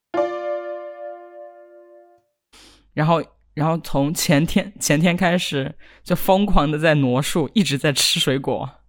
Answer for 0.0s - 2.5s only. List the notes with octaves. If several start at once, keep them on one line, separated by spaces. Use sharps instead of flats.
F4 D5